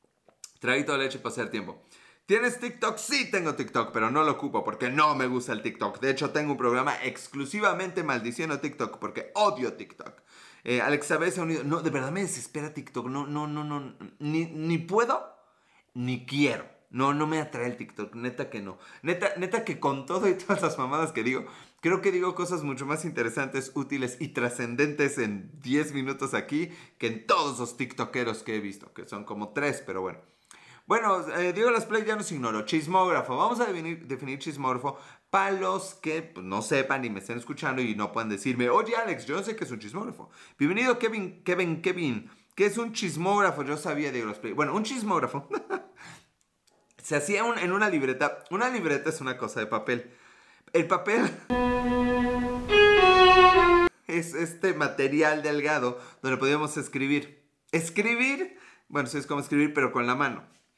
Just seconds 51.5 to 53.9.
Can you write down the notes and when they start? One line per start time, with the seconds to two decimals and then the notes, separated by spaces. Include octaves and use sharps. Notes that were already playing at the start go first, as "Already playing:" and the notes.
Already playing: B3
51.85 B3
52.70 G#4
52.99 F#4
53.56 F4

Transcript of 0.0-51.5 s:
Traguito de leche para hacer tiempo. ¿Tienes TikTok? Sí, tengo TikTok, pero no lo ocupo porque no me gusta el TikTok. De hecho, tengo un programa exclusivamente maldiciendo TikTok porque odio TikTok. Eh, Alex se unido. No, de verdad me desespera TikTok. No, no, no, no. Ni, ni puedo, ni quiero. No, no me atrae el TikTok. Neta que no. Neta, neta que con todo y todas las mamadas que digo, Creo que digo cosas mucho más interesantes, útiles y trascendentes en 10 minutos aquí que en todos los TikTokeros que he visto, que son como 3, pero bueno. Bueno, eh, digo las play ya nos ignoro. Chismógrafo. Vamos a definir, chismógrafo para los que pues, no sepan y me estén escuchando y no puedan decirme, oye Alex, yo sé qué es un chismógrafo. Bienvenido Kevin, Kevin, Kevin. ¿Qué es un chismógrafo? Yo sabía, digo las play. Bueno, un chismógrafo se hacía en una libreta. Una libreta es una cosa de papel. El papel